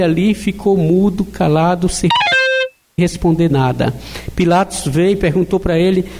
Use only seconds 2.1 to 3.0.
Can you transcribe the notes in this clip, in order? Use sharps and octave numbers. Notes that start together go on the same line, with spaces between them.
A#5
B5
G#5
F5
C5